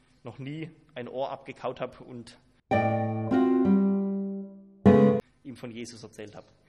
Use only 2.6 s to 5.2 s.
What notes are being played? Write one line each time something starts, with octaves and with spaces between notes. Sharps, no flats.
A2 D5 D#5 G5
C4 F4 F#4
G3
C#3 G#3 A3 B3